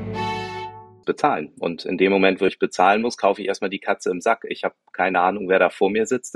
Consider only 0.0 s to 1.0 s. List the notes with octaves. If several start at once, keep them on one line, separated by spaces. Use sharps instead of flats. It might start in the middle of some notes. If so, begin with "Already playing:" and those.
Already playing: A1 G#2 D#3 F#3 A3
F#4 A4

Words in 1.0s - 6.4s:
bezahlen. Und in dem Moment, wo ich bezahlen muss, kaufe ich erstmal die Katze im Sack. Ich habe keine Ahnung, wer da vor mir sitzt.